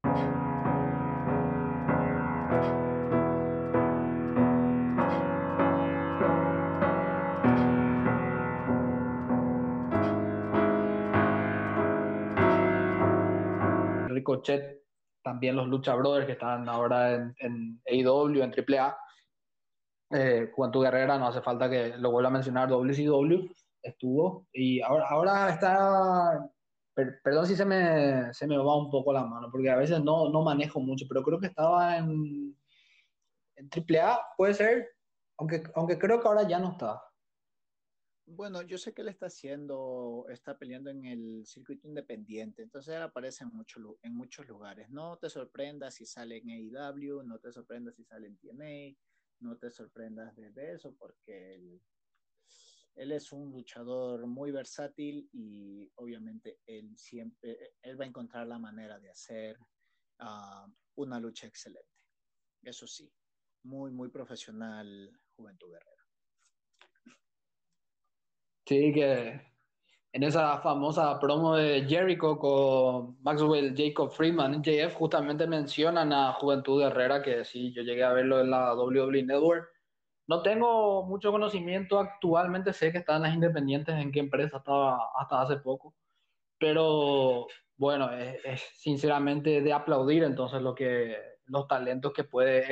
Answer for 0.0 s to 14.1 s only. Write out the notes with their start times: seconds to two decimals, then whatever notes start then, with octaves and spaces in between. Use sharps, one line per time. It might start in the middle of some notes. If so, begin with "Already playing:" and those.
0.04 F#1 E2 C#3
0.65 F#1 E2 C#3
1.26 F#1 E2 C#3
1.88 F#1 E2 C#3
2.50 E2 B2 B3 E4
3.11 E2 B2 B3 E4
3.74 E2 B2 B3 E4
4.36 E2 B2 B3 E4
4.97 F#1 F#2 E3 C#4
5.59 F#1 F#2 E3 C#4
6.20 F#1 F#2 E3 C#4
6.82 F#1 F#2 E3 C#4
7.44 F#1 E2 B2
8.05 F#1 E2 B2
8.67 F#1 E2 B2
9.29 F#1 E2 B2
9.91 G#1 G#2 G#3 E4
10.52 G#1 G#2 G#3 E4
11.14 G#1 G#2 G#3 E4
11.76 G#1 G#2 G#3 E4
12.37 G#1 G#2 F#3 E4
12.99 G#1 G#2 F#3 E4
13.61 G#1 G#2 F#3 E4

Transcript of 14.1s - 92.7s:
Ricochet, también los Lucha Brothers que están ahora en, en AEW, en AAA. Eh, Juventud Guerrera, no hace falta que lo vuelva a mencionar, WCW estuvo y ahora, ahora está, perdón si se me, se me va un poco la mano, porque a veces no, no manejo mucho, pero creo que estaba en, en AAA, puede ser, aunque, aunque creo que ahora ya no está. Bueno, yo sé que él está haciendo, está peleando en el circuito independiente, entonces él aparece en, mucho, en muchos lugares. No te sorprendas si sale en AEW, no te sorprendas si sale en TNA, no te sorprendas de, eso, porque él, es un luchador muy versátil y obviamente él siempre, él va a encontrar la manera de hacer uh, una lucha excelente. Eso sí, muy, muy profesional Juventud Guerrera. Sí, que en esa famosa promo de Jericho con Maxwell Jacob Freeman, JF, justamente mencionan a Juventud Herrera, que sí, yo llegué a verlo en la WWE Network. No tengo mucho conocimiento actualmente, sé que están las independientes, en qué empresa estaba hasta hace poco, pero bueno, es, sinceramente de aplaudir entonces lo que, los talentos que puede